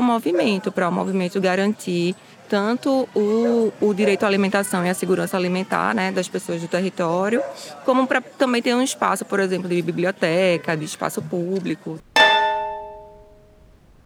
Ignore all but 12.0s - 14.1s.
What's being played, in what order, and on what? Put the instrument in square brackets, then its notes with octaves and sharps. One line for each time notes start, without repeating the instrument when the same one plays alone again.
[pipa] G#3 A5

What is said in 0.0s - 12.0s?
movimento, para o movimento garantir tanto o, o direito à alimentação e à segurança alimentar, né, das pessoas do território, como para também ter um espaço, por exemplo, de biblioteca, de espaço público,